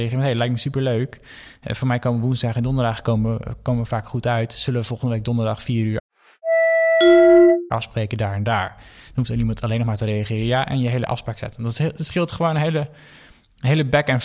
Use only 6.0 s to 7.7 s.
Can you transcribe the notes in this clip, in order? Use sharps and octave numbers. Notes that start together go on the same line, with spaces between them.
E5
F4